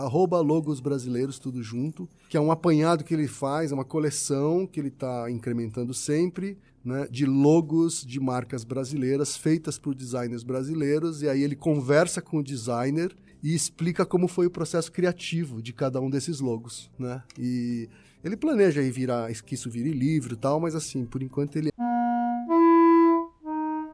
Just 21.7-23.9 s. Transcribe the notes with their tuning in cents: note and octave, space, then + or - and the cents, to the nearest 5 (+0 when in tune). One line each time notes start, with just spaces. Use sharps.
A#3 +45
E4 +20
D#4 +0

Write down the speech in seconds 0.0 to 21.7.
Arroba logos brasileiros, tudo junto. Que é um apanhado que ele faz, é uma coleção que ele tá incrementando sempre, né? De logos de marcas brasileiras feitas por designers brasileiros. E aí ele conversa com o designer e explica como foi o processo criativo de cada um desses logos, né? E ele planeja aí virar, que isso vire livro e tal, mas assim, por enquanto ele